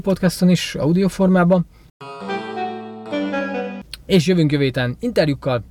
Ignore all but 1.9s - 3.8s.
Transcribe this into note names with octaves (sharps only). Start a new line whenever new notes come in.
C#3
G2
A2 G4
F#4
A2
G2 D4
C#4
B3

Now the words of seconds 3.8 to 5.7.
És jövünk jövő héten interjúkkal.